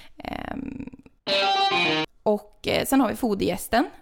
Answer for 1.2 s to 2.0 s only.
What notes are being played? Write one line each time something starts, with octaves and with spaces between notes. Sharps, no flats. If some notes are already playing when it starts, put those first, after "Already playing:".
G3
G4
G4
F3
D#3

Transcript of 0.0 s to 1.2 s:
Ehm,